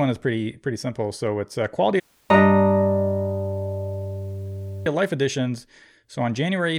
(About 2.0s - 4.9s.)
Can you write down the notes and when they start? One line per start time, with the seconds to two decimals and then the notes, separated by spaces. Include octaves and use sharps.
2.30 G2 D#5 A#5